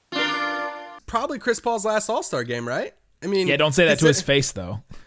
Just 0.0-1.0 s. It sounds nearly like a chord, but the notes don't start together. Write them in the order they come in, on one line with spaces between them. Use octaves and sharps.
F4 D4 A#4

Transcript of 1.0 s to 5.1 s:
probably Chris Paul's last All Star game, right? I mean, Yeah, don't say that to his face though.